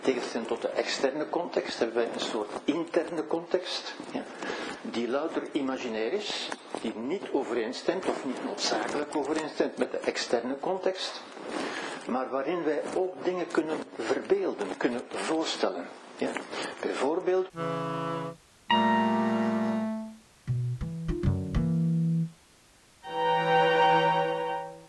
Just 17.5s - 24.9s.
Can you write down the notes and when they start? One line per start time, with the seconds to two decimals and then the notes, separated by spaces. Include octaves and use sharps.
17.56 C#3 E3
18.71 A#2 G3 A3 A#5
20.47 B2
20.81 E3
21.08 D#4 F4
21.23 F#2 D3
21.55 E3 A#3
23.06 E3 B4 C#5 G5 A#5